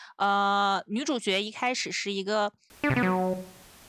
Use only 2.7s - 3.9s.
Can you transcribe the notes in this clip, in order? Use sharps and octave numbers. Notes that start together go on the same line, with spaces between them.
D4
C3
B3
F#3